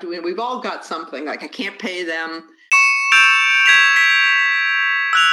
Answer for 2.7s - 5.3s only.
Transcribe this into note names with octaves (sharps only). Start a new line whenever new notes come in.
C#6 C#7 E7
E6 G6 A6 D7 F7
G#6 B6 F7
B6
E6 F#6 F7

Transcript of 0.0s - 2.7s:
We've all got something like I can't pay them.